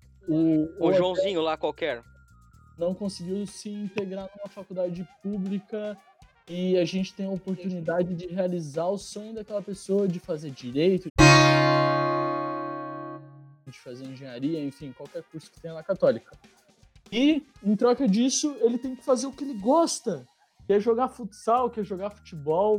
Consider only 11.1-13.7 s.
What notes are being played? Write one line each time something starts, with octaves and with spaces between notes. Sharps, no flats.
C#3 C#4 D#4 F4